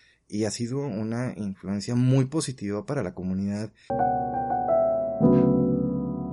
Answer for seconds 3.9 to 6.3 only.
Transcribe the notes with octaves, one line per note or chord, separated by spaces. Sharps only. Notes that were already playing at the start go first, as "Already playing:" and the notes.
Already playing: C#2 B2 A#4 C#5 G5
F#5
G5
F#5
E5
D2 C#3 F#3 B3